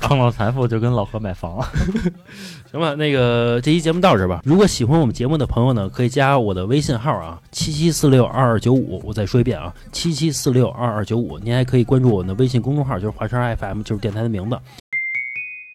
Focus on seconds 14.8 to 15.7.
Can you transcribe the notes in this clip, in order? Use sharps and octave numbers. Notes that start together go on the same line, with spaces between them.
C7
C#7
D#7